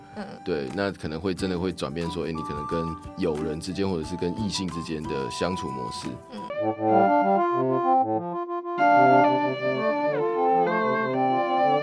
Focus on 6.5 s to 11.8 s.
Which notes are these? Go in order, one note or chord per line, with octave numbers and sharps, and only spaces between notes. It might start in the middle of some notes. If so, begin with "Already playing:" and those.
Already playing: D5
A2
A2
G3 F5
D4
G3
F4
C3
F4
C4
A2
F3
F4
F4
F4
D4 F5
C3
D4
C3 D5
C3
C3
A3
D4
D3
F4 A4
C4
F3
A3 C5
C3
C3
C4 D5
F4
C4
D3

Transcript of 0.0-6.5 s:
嗯。对，那可能会真的会转变，说，哎、你可能跟友人之间，或者是跟异性之间的相处模式，嗯。